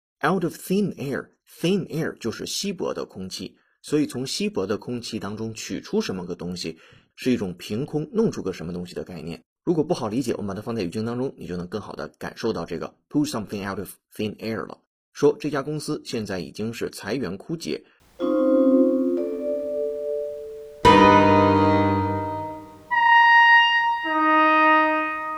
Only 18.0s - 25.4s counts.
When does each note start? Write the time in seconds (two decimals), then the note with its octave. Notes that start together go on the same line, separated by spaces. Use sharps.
18.19 C4 C#4 D#4 F4 C5
19.17 A4 D5
20.85 G2 D#3 D#4 B4
22.93 A#5
24.06 D#4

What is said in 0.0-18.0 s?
，out of thin air，thin air 就是稀薄的空气，所以从稀薄的空气当中取出什么个东西，是一种凭空弄出个什么东西的概念。如果不好理解，我们把它放在语境当中，你就能更好的感受到这个 pull something out of thin air 了。说这家公司现在已经是裁员枯竭。